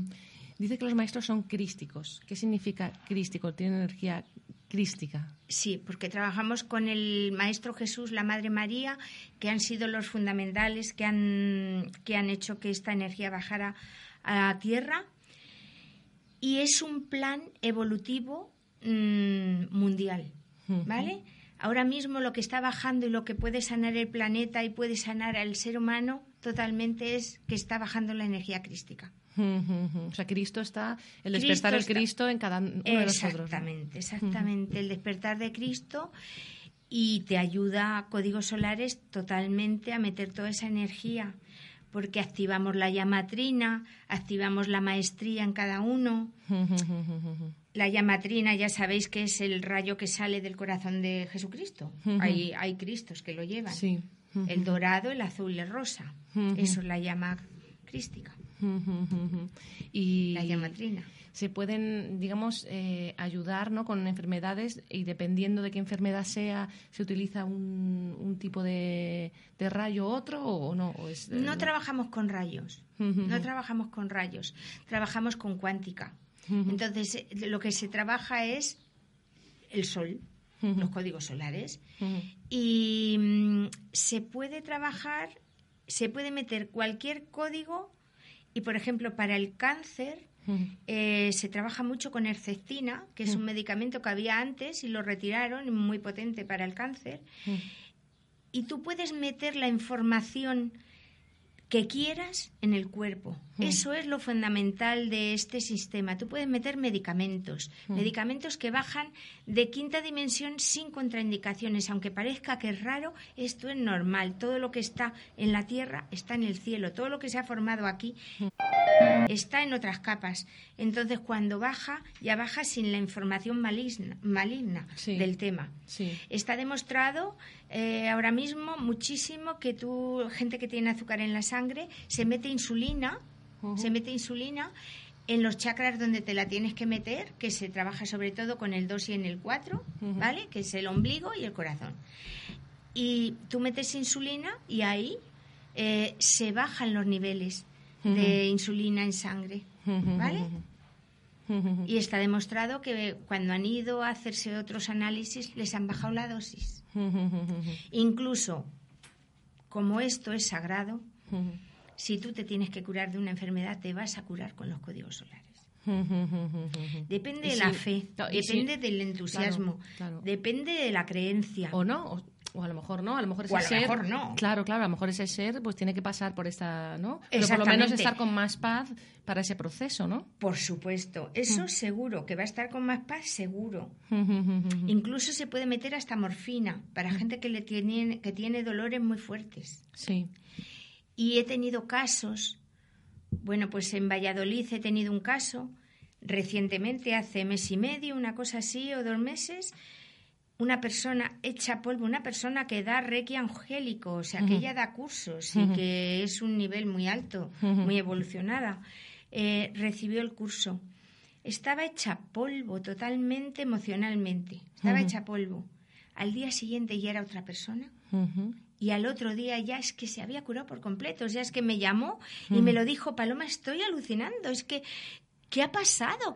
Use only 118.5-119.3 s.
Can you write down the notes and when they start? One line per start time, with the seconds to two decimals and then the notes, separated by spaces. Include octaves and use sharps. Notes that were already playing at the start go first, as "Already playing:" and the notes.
118.60 G5
118.73 F5
118.87 D#5
119.00 A#3 D5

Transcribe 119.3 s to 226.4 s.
está en otras capas. Entonces, cuando baja, ya baja sin la información maligna, maligna del tema. Está demostrado eh, ahora mismo muchísimo que tú, gente que tiene azúcar en la sangre, se mete insulina, se mete insulina en los chakras donde te la tienes que meter, que se trabaja sobre todo con el 2 y en el 4, ¿vale? Que es el ombligo y el corazón. Y tú metes insulina y ahí eh, se bajan los niveles de insulina en sangre, ¿vale? Y está demostrado que cuando han ido a hacerse otros análisis les han bajado la dosis. Incluso, como esto es sagrado, si tú te tienes que curar de una enfermedad, te vas a curar con los códigos solares. Depende de la fe, depende del entusiasmo, depende de la creencia. O no, o a lo mejor no, a lo mejor ese ser. no. Claro, claro, a lo mejor ese ser pues tiene que pasar por esta, ¿no? Pero por lo menos estar con más paz para ese proceso, ¿no? Por supuesto, eso mm. seguro, que va a estar con más paz, seguro. Incluso se puede meter hasta morfina para mm. gente que le tiene, que tiene dolores muy fuertes. Sí. Y he tenido casos, bueno, pues en Valladolid he tenido un caso recientemente, hace mes y medio, una cosa así, o dos meses, una persona hecha polvo, una persona que da reiki angélico, o sea, que ella da cursos y que es un nivel muy alto, muy evolucionada, eh, recibió el curso. Estaba hecha polvo totalmente emocionalmente, estaba hecha polvo. Al día siguiente ya era otra persona y al otro día ya es que se había curado por completo. O sea, es que me llamó y me lo dijo, Paloma, estoy alucinando. Es que ¿Qué ha pasado?